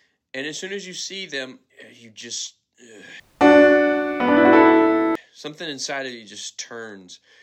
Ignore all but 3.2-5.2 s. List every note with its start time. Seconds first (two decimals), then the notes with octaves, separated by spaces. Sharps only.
3.41 D4 F#4
4.20 B3
4.28 D4
4.36 E4
4.45 F#4
4.53 E4 A4